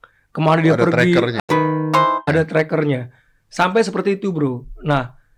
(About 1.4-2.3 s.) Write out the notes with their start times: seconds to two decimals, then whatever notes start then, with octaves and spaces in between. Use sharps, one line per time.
1.50 D#3 B4
1.94 E3 D#4 C5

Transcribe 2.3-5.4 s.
ada trackernya. Sampai seperti itu, Bro. Nah,